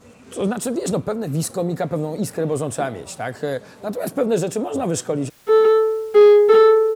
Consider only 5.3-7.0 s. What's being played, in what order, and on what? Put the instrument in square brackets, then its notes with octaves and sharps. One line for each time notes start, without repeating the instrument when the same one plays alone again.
[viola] A4
G#4
A4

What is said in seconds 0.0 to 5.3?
To znaczy, wiesz, no pewne wiskomika, pewną iskrę Bożą trzeba mieć, tak? E, Natomiast pewne rzeczy można wyszkolić.